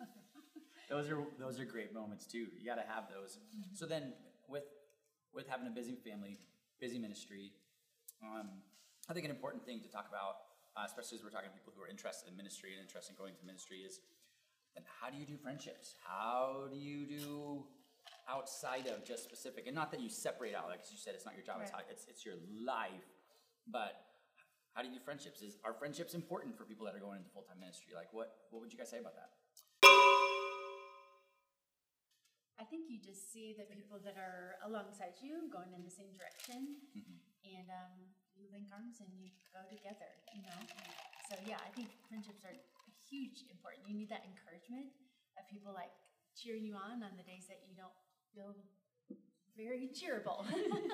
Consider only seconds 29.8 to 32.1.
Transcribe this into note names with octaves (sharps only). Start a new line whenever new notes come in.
G4 C#5 B5 C6 D#6 D7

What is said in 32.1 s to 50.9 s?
I think you just see the people that are alongside you going in the same direction, Mm-hmm. and um, you link arms and you go together. You know, so yeah, I think friendships are huge important. You need that encouragement of people like cheering you on on the days that you don't feel very cheerable.